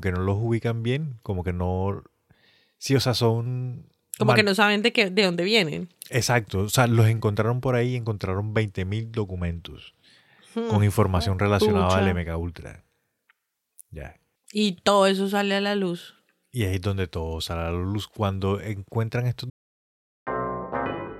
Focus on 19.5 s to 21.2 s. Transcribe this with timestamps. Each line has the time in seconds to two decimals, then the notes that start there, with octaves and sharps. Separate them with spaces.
20.27 B1 C3 C4
20.72 C#2 A#2 B3 C4
20.86 G1 E3 B4